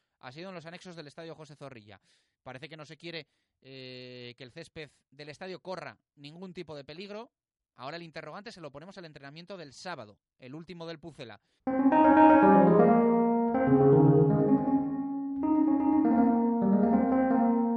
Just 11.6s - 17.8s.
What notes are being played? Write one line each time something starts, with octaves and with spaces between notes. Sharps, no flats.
C4
C#4
D#4
C#4
D#4
C#4
G3
F3
G#3
A#3
C4
C#3
C#3
D#3
C#3
D#3
G#3
C4
C#4
C4
C#4
D#4
C#4
C#4
D#4
C#4
A#3
C4
A#3
G3
G#3
A#3
C4
C4
A#3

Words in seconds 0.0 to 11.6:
ha sido en los anexos del estadio José Zorrilla. Parece que no se quiere eh, que el césped del estadio corra ningún tipo de peligro. Ahora el interrogante se lo ponemos al entrenamiento del sábado, el último del Pucela.